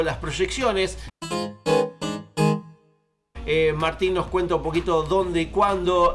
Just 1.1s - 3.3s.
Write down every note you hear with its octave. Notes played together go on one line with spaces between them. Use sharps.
E4
G#2 F4
D#3 G#3 B3 C#4
G#2 D4
D#3 G#3 G#4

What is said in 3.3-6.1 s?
Eh, Martín nos cuenta un poquito dónde y cuándo.